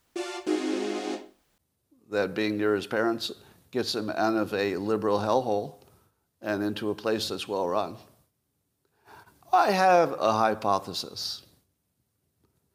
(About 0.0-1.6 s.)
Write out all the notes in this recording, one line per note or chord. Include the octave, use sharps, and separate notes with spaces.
F4 F#4 D5 F5 A5
G#3 C4 D#4 F4 F#4 G#4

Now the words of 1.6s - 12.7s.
that being near his parents gets him out of a liberal hellhole and into a place that's well run. I have a hypothesis.